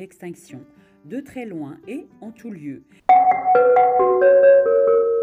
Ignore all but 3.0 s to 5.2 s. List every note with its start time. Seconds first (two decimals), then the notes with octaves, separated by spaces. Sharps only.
3.09 F#5
3.31 F#5
3.55 B4
3.76 F#5
3.99 F#4
4.21 C#5
4.43 C#5
4.66 A#4
4.87 A#4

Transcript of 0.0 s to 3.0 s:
extinction, de très loin et en tout lieu,